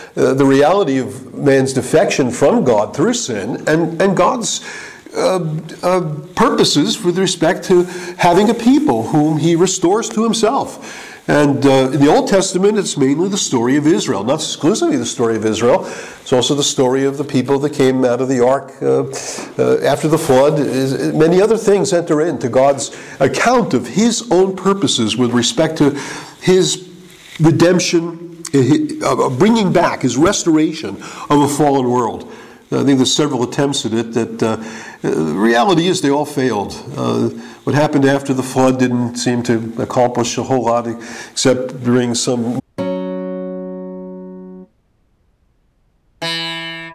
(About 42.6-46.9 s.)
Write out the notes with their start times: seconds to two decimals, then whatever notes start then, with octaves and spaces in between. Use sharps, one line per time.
42.78 F#3 C#4
46.22 E3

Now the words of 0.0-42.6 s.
uh, the reality of man's defection from God through sin, and, and God's uh, uh, purposes with respect to having a people whom he restores to himself. And uh, in the Old Testament, it's mainly the story of Israel, not exclusively the story of Israel. It's also the story of the people that came out of the ark uh, uh, after the flood. Many other things enter into God's account of His own purposes with respect to His redemption, uh, bringing back His restoration of a fallen world. I think there's several attempts at it that uh, the reality is they all failed. Uh, what happened after the flood didn't seem to accomplish a whole lot except bring some